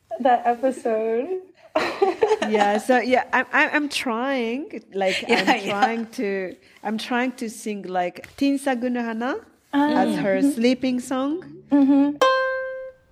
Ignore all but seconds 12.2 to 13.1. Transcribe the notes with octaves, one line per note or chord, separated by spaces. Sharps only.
C5